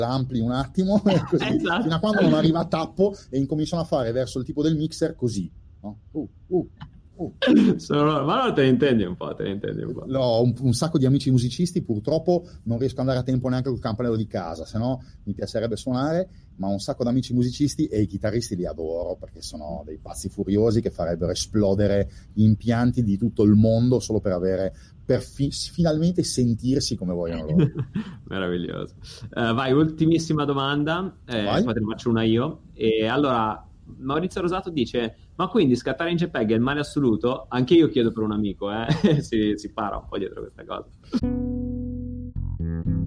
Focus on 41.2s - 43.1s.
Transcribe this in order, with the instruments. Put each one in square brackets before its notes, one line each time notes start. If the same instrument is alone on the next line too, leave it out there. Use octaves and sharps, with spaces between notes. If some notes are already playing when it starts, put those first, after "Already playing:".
[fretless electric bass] F1 B3 C#4
F1
E2
E1 G2 E3 C4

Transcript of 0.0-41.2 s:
l'ampli un attimo così, esatto. fino a quando non arriva a tappo e incominciano a fare verso il tipo del mixer così no? uh, uh, Sono, ma no, te ne intendi un po', te ne intendi un po'. Ho un, un, sacco di amici musicisti, purtroppo non riesco ad andare a tempo neanche col campanello di casa, se no mi piacerebbe suonare, ma ho un sacco di amici musicisti e i chitarristi li adoro perché sono dei pazzi furiosi che farebbero esplodere gli impianti di tutto il mondo solo per avere per fi- finalmente sentirsi come vogliono loro. Meraviglioso. Uh, vai, ultimissima domanda, eh, vai. poi te ne faccio una io. E allora, Maurizio Rosato dice: Ma quindi scattare in JPEG è il male assoluto? Anche io chiedo per un amico, eh? si, si, para un po' dietro questa cosa.